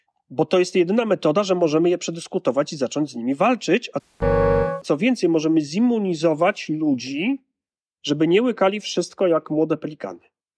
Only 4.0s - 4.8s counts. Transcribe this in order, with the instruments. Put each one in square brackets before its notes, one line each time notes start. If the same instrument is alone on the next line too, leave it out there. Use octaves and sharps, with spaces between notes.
[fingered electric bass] G1 [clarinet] E3 [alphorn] A#4 [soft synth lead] C#5